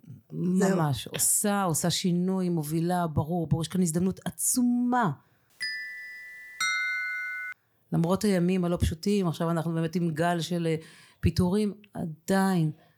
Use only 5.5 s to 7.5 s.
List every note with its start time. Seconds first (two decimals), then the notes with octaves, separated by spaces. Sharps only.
5.61 A6 B6
6.61 E6 F#6 C7